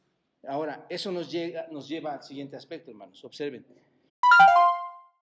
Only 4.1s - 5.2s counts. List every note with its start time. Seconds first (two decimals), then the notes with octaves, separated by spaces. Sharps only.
4.23 B5
4.31 F6
4.39 G5
4.48 F5
4.56 C6